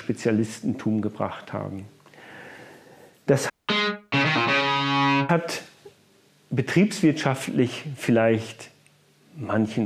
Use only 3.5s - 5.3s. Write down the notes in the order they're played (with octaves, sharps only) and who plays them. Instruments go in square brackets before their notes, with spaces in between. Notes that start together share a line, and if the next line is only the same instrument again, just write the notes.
[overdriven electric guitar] G#3
C#3
D#3
A#2
C#3